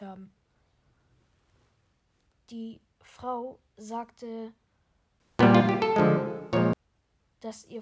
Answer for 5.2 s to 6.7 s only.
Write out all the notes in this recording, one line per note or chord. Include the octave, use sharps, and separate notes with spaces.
A#2 G3 B3
F4
G4
A4
D3 F3 G#3
A#2 F3 G#3 C#5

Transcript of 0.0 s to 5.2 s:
haben. Die Frau sagte,